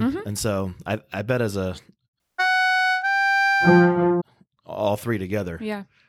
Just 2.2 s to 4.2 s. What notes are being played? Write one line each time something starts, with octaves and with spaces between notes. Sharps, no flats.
F#5
G5
F3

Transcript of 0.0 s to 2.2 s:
Mhm. And so I, I bet as a